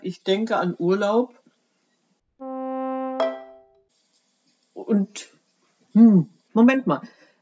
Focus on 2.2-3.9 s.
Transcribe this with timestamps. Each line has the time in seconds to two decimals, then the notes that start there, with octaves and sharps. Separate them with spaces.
2.42 C4
3.20 G4 E5